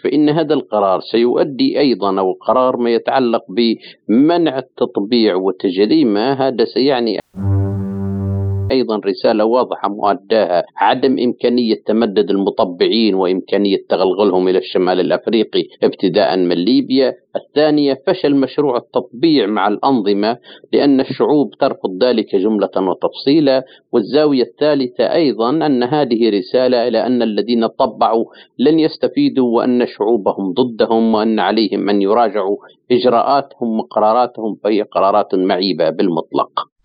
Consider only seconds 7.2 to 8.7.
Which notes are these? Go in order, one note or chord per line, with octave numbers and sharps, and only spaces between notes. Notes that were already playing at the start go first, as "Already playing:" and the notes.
G2
G2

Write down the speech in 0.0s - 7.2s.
فإن هذا القرار سيؤدي أيضا أو قرار ما يتعلق بمنع التطبيع وتجريمه هذا سيعني